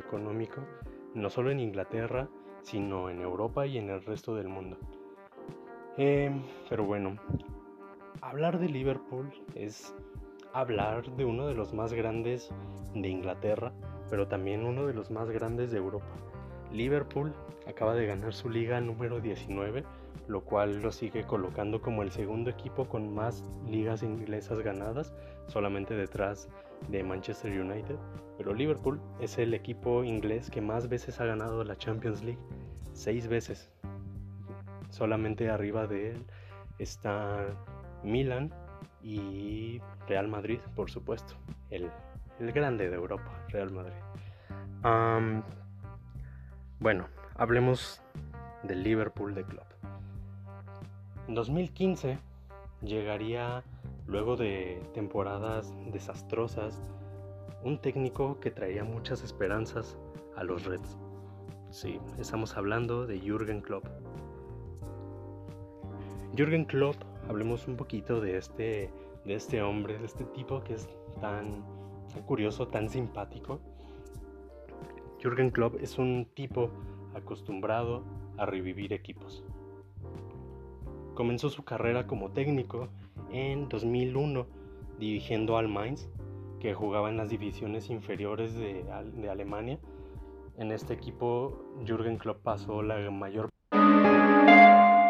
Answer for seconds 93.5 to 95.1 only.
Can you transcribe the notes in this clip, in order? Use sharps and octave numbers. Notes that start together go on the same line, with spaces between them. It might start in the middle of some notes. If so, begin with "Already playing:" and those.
G#3 B3 C#4 D4
G#4
F5 C6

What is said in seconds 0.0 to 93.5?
económico, no solo en Inglaterra, sino en Europa y en el resto del mundo. Em, pero bueno, hablar de Liverpool es hablar de uno de los más grandes de Inglaterra, pero también uno de los más grandes de Europa. Liverpool acaba de ganar su liga número 19 lo cual lo sigue colocando como el segundo equipo con más ligas inglesas ganadas, solamente detrás de Manchester United. Pero Liverpool es el equipo inglés que más veces ha ganado la Champions League, seis veces. Solamente arriba de él está Milan y Real Madrid, por supuesto, el, grande de Europa, Real Madrid. bueno, hablemos del Liverpool de Club. En 2015 llegaría, luego de temporadas desastrosas, un técnico que traía muchas esperanzas a los Reds. Sí, estamos hablando de Jürgen Klopp. Jürgen Klopp, hablemos un poquito de este, de este hombre, de este tipo que es tan, tan curioso, tan simpático. Jürgen Klopp es un tipo acostumbrado a revivir equipos. Comenzó su carrera como técnico en 2001 dirigiendo al Mainz, que jugaba en las divisiones inferiores de, Alemania. En este equipo Jürgen Klopp pasó la mayor